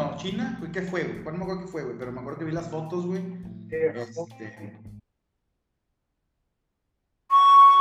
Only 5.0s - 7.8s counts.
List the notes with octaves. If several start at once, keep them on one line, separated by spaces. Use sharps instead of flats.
C#6